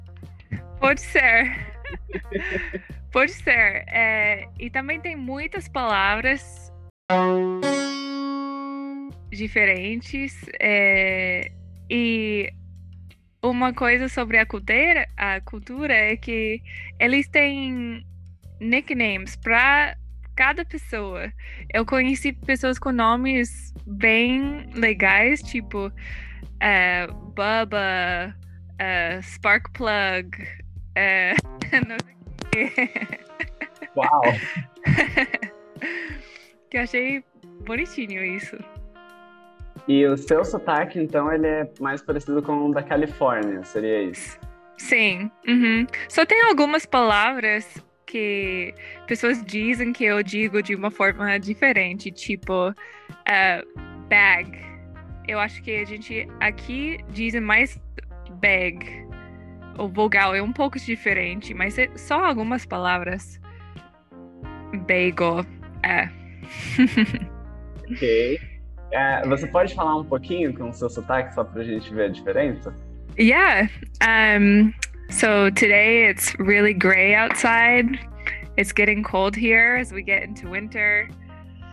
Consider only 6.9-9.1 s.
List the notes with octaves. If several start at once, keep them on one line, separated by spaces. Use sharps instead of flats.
F#3
C#4